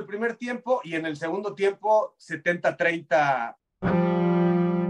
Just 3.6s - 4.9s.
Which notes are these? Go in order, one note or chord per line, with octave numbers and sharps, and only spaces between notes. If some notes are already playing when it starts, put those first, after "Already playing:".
F3 G3